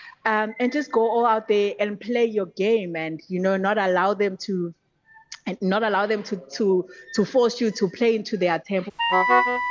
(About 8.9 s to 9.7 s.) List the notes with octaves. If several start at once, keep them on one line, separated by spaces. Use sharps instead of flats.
A#5
F#3 B5
B3 F#4
B3